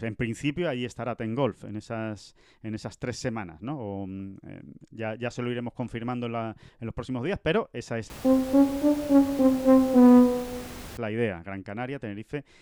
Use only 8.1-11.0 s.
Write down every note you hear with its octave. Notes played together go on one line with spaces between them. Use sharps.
C4
C#4
D4
C#4
C4
C4
B3